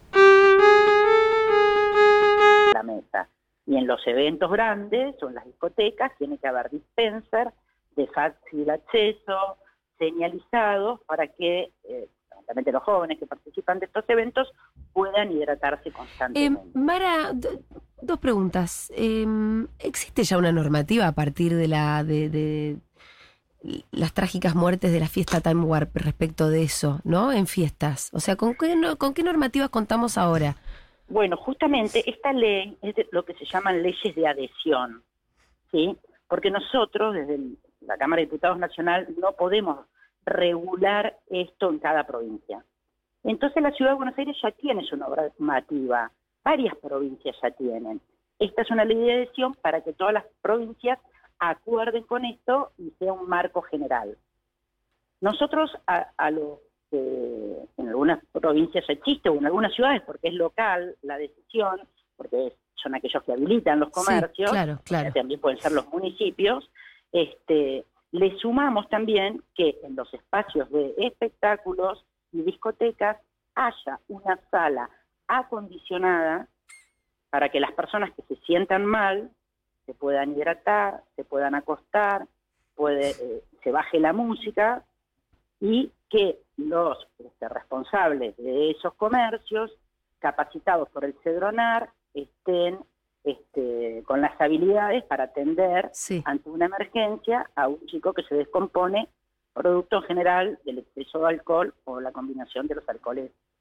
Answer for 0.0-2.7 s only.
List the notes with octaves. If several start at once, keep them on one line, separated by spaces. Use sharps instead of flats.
G4
G#4
A4
G#4
G#4
G#4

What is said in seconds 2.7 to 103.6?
la mesa. Y en los eventos grandes o en las discotecas tiene que haber dispenser de fácil acceso, señalizados para que, eh, fundamentalmente los jóvenes que participan de estos eventos, puedan hidratarse Eh, constantemente. Mara, do- dos preguntas. Eh, ¿Existe ya una normativa a partir de la de, de las trágicas muertes de la fiesta Time Warp respecto de eso, ¿no? En fiestas. O sea, ¿con qué, normativas contamos ahora? Bueno, justamente esta ley es lo que se llaman leyes de adhesión, ¿sí? Porque nosotros, desde la Cámara de Diputados Nacional, no podemos regular esto en cada provincia. Entonces la Ciudad de Buenos Aires ya tiene su normativa, varias provincias ya tienen. Esta es una ley de adhesión para que todas las provincias acuerden con esto y sea un marco general. Nosotros a, a lo que en algunas provincias existe o en algunas ciudades, porque es local la decisión, porque son aquellos que habilitan los Sí, comercios, claro, claro. también pueden ser los municipios, este, le sumamos también que en los espacios de espectáculos y discotecas haya una sala acondicionada para que las personas que se sientan mal se puedan hidratar, se puedan acostar, puede, eh, se baje la música y que los este, responsables de esos comercios, capacitados por el CEDRONAR, estén este, con las habilidades para atender Sí. ante una emergencia a un chico que se descompone producto en general del exceso de alcohol o la combinación de los alcoholes